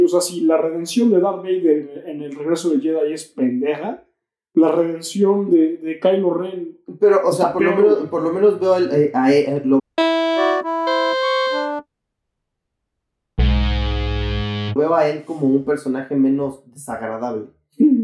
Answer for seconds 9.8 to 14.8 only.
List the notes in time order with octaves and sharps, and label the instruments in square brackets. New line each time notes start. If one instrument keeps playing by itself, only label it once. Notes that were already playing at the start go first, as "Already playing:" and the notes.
[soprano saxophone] E4
[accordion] F#4 D5
E4
[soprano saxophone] C5
[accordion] C#6
D4
[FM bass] B1 [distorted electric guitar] G#2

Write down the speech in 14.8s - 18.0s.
veo a él como un personaje menos desagradable.